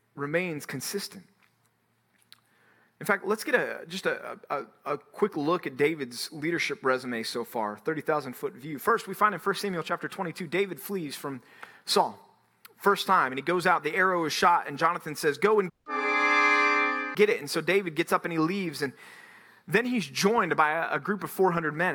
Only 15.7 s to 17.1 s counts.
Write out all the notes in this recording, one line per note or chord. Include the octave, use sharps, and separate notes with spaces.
C4 D4 G#4 D6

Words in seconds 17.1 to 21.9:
get it. And so David gets up and he leaves, and then he's joined by a, a group of 400 men.